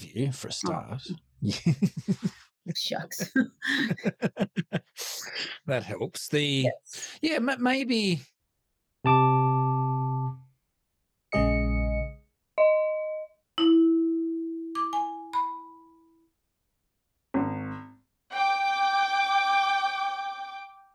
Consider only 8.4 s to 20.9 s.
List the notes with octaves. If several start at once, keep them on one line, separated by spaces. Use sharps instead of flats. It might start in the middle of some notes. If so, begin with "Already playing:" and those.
C3 A5 D6
A#1 C#3 G#3 G#4 D#5 C#7
D#5
E4
D6
G#5
B5
G#1
G5 D6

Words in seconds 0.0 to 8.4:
you for a start. shucks. that helps. The yeah, m- maybe